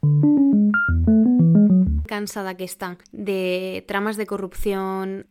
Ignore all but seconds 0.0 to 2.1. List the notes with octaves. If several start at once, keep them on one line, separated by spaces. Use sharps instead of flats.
D3
D4
C#4
G#3
F6
E2
A3
B3
E3
G#3
F#3
D2